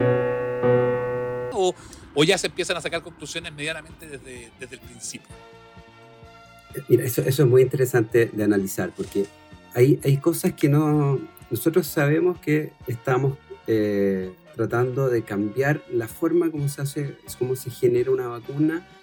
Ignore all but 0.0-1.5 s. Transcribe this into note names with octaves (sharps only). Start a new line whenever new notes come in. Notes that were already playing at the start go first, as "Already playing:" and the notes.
Already playing: B2 C#4
B2